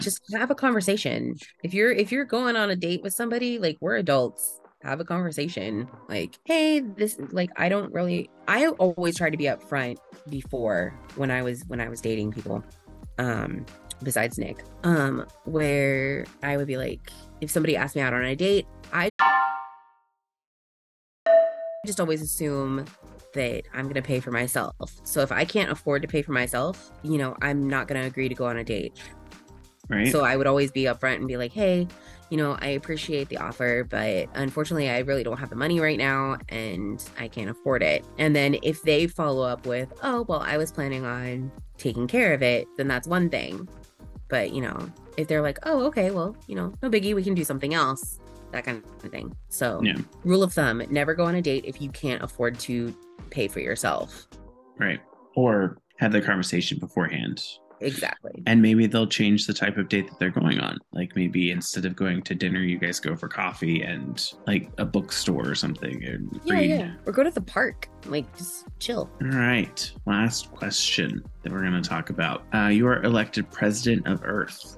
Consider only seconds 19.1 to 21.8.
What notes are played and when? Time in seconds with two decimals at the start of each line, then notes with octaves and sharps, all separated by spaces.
19.19 G5 A#5 C6 D6 F6 A6
21.26 E5